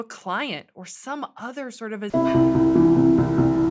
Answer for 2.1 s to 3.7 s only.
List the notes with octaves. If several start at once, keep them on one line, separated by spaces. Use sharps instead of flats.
C3 E4
C2
C2
E3
C3
C2
C2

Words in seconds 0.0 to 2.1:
a client or some other sort of a